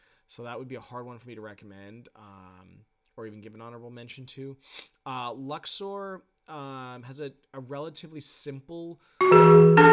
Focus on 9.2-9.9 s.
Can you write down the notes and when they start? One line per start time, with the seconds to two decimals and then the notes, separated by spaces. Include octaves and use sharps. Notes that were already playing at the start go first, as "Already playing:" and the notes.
9.21 F#4
9.31 E3 G#4
9.77 D4 A4